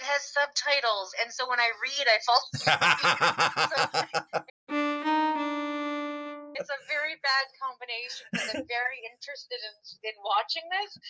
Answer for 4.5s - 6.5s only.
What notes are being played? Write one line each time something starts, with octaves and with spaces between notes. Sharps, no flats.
D4
D#4
D4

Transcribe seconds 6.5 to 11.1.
it's a very bad combination. I'm very interested in, in watching this,